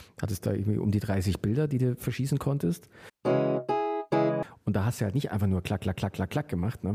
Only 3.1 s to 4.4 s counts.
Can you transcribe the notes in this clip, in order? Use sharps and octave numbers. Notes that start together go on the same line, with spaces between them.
C#3 E3 G#3 C#4 F#4
E4 G#4
C#3 E3 G#3 E4 G#4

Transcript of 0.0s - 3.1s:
hattest da irgendwie um die 30 Bilder, die du verschießen konntest.